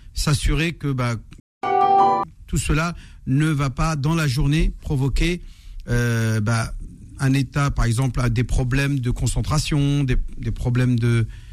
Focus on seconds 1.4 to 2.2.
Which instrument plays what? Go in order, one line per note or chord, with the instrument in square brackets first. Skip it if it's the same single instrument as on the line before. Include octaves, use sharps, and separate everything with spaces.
[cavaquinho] G4 [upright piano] F#5
[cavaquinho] G4 [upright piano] G5
[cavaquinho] D5 [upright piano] B5